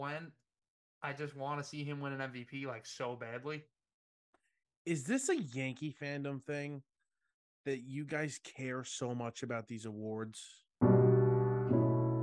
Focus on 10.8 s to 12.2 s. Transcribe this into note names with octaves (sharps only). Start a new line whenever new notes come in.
B1 B2 G3 D4
B1 B2 A3 C#4 E4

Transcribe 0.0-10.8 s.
went, I just want to see him win an MVP like so badly. Is this a Yankee fandom thing that you guys care so much about these awards?